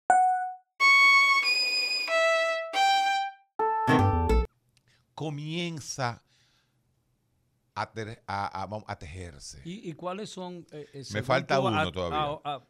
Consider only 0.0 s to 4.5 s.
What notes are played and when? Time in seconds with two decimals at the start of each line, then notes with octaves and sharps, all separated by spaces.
0.10 F#5
0.80 C#6
1.45 D#7
2.10 E5
2.74 G5
3.59 A4
3.87 C3 D#3 B3
3.99 G2 G4
4.13 E2
4.29 A#1 A4